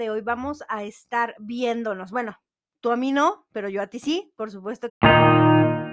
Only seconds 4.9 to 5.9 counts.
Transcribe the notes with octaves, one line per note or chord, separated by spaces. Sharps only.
A#2 D#3 D#4